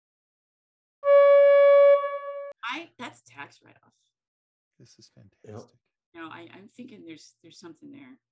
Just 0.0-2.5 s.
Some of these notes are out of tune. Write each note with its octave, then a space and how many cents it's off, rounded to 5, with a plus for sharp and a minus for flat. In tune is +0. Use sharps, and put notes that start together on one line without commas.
C#5 +35